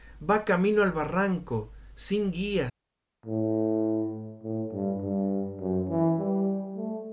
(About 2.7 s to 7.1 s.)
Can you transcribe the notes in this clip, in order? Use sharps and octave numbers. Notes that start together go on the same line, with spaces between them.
A2
A2
G2
G2
F#2
E3
G3
A3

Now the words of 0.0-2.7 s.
va camino al barranco, sin guía,